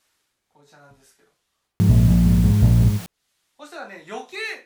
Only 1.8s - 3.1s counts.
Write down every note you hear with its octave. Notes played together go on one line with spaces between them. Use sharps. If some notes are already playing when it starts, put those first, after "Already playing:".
Already playing: G#2 F3
A#1
A#1
G#2
G#2
A#1
G#2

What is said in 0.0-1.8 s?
紅茶なんですけど。